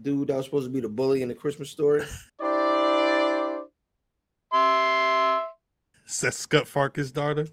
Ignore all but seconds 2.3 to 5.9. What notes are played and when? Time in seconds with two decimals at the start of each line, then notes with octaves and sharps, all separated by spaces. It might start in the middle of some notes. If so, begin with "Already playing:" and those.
2.41 D4 E4 G4 C5 D5
4.54 E5 C6